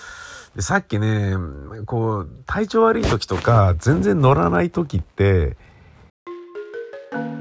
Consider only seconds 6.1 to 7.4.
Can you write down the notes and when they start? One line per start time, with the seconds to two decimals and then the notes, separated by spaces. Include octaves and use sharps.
6.27 F4
6.55 G#4
6.74 A#4
6.93 C#5
7.12 D#3 A#3 C#4 B4